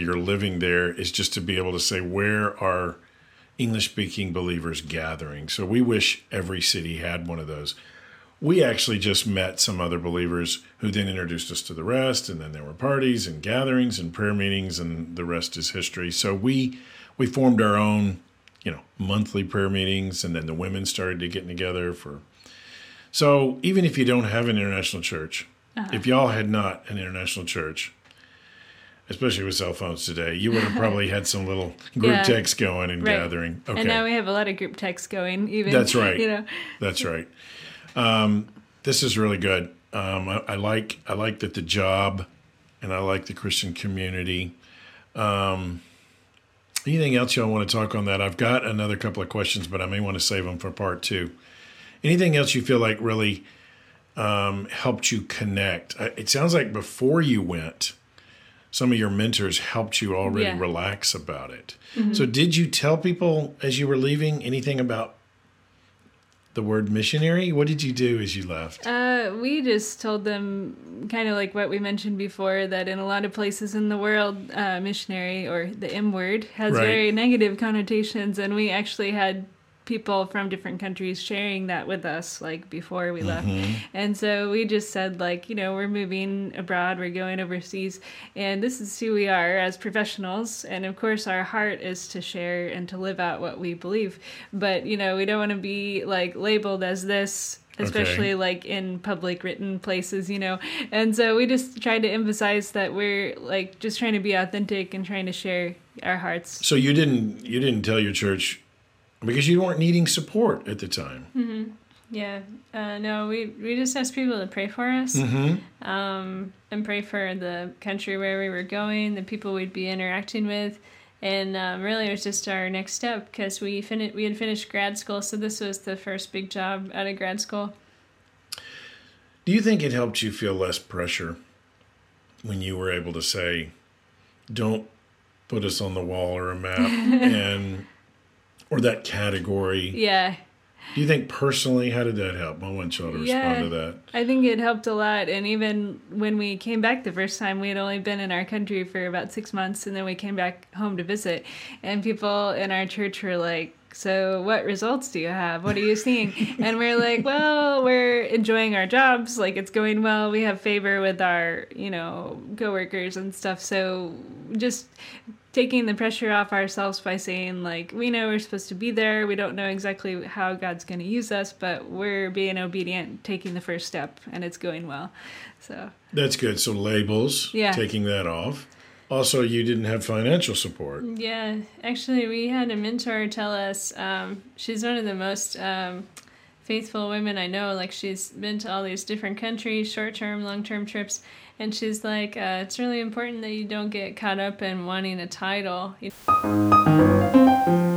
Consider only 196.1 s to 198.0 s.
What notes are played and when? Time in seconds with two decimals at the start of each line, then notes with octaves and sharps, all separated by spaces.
196.28 D#6
196.44 G#2
196.72 D#6
196.86 D#3
196.99 G1
197.21 F5
197.34 C4
197.47 G5
197.67 F3